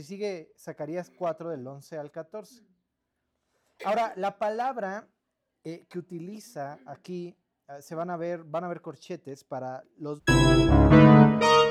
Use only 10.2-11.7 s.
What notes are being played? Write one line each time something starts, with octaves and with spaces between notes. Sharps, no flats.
G1 C3 E4 E6 G#6
C#2 G#2 C#3
G#2 D3 A3 D#4 B4
A#4 D#5 A#5 C#6 D#6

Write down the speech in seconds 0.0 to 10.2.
Y sigue Zacarías 4 del 11 al 14. Ahora, la palabra eh, que utiliza aquí, eh, se van a ver, van a ver corchetes para los